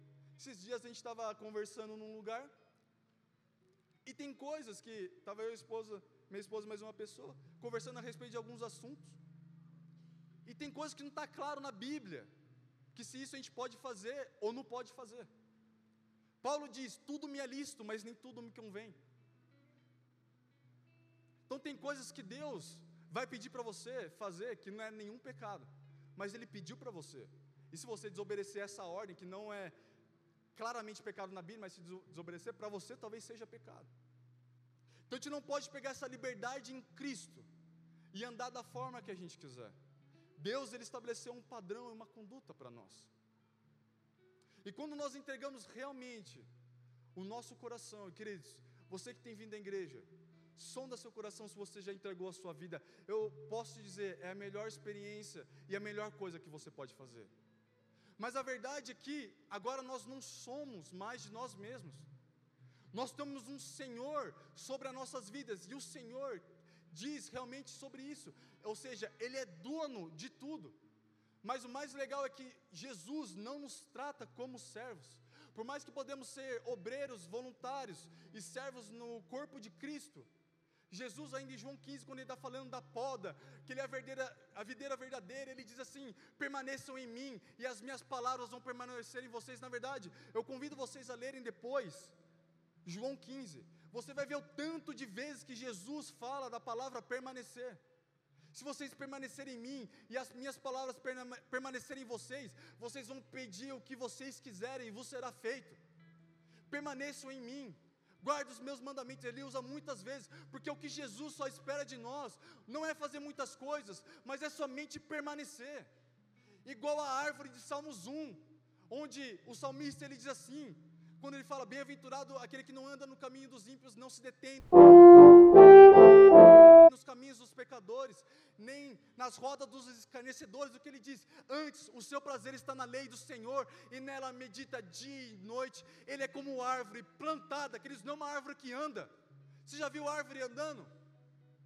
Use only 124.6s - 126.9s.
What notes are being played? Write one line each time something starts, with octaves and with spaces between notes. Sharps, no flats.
G2 E3 G3 F4
G2 D3 G3
E2 E3 A3 G4
F2 E3 A3 G4
G2 F3 A3 E4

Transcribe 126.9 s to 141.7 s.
nos caminhos dos pecadores, nem nas rodas dos escarnecedores, o que ele diz? Antes, o seu prazer está na lei do Senhor, e nela medita dia e noite. Ele é como árvore plantada, aqueles não é uma árvore que anda. Você já viu árvore andando?